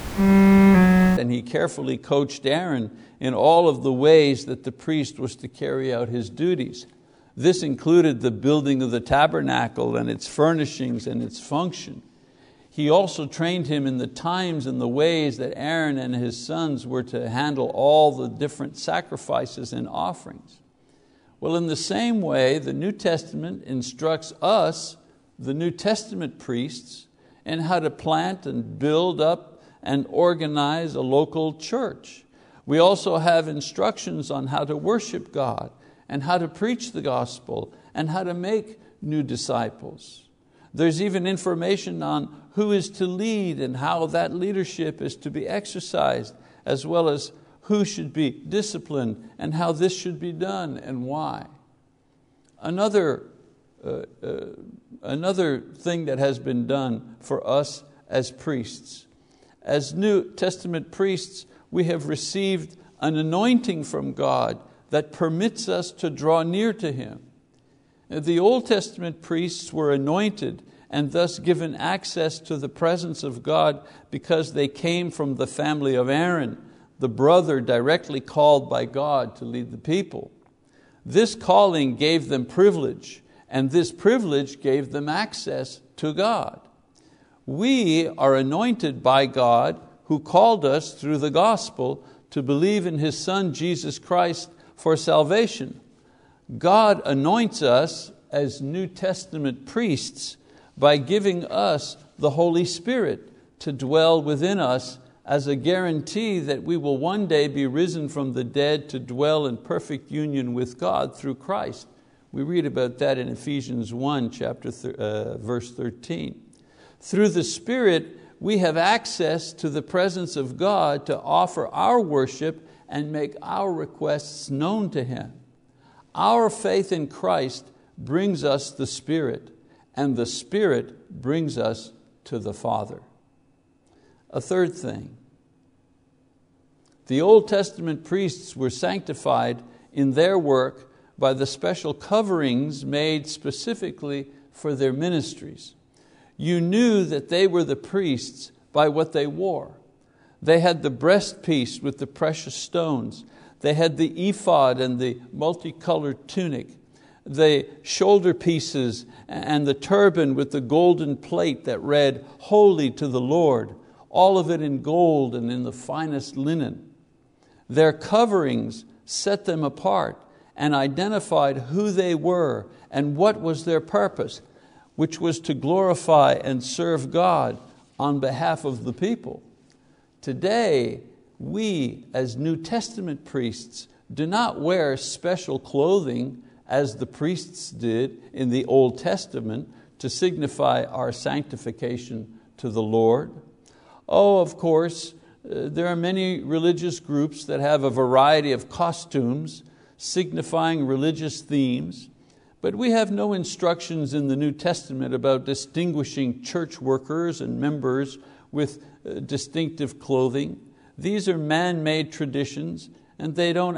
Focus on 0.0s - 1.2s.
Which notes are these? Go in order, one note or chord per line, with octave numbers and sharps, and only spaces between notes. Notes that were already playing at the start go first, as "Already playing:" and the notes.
G3
F#3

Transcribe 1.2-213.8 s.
and he carefully coached Aaron in all of the ways that the priest was to carry out his duties. This included the building of the tabernacle and its furnishings and its function. He also trained him in the times and the ways that Aaron and his sons were to handle all the different sacrifices and offerings. Well, in the same way, the New Testament instructs us, the New Testament priests, in how to plant and build up and organize a local church. We also have instructions on how to worship God and how to preach the gospel and how to make new disciples. There's even information on who is to lead and how that leadership is to be exercised, as well as who should be disciplined and how this should be done and why. Another uh, uh, another thing that has been done for us as priests. As New Testament priests, we have received an anointing from God that permits us to draw near to Him. The Old Testament priests were anointed and thus given access to the presence of God because they came from the family of Aaron, the brother directly called by God to lead the people. This calling gave them privilege, and this privilege gave them access to God. We are anointed by God who called us through the gospel to believe in His Son Jesus Christ for salvation. God anoints us as New Testament priests by giving us the Holy Spirit to dwell within us as a guarantee that we will one day be risen from the dead to dwell in perfect union with God through Christ. We read about that in Ephesians 1, chapter uh, verse 13. Through the Spirit, we have access to the presence of God to offer our worship and make our requests known to Him. Our faith in Christ brings us the Spirit, and the Spirit brings us to the Father. A third thing the Old Testament priests were sanctified in their work by the special coverings made specifically for their ministries you knew that they were the priests by what they wore. They had the breastpiece with the precious stones. They had the ephod and the multicolored tunic, the shoulder pieces and the turban with the golden plate that read, Holy to the Lord, all of it in gold and in the finest linen. Their coverings set them apart and identified who they were and what was their purpose which was to glorify and serve God on behalf of the people. Today, we as New Testament priests do not wear special clothing as the priests did in the Old Testament to signify our sanctification to the Lord. Oh, of course, uh, there are many religious groups that have a variety of costumes signifying religious themes. But we have no instructions in the New Testament about distinguishing church workers and members with uh, distinctive clothing. These are man made traditions, and they don't